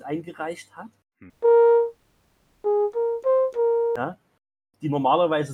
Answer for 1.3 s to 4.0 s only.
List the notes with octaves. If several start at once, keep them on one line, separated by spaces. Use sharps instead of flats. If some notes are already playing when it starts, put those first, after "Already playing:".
A#4
G#4
A#4
C5
A#4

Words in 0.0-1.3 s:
eingereicht hat. Hm.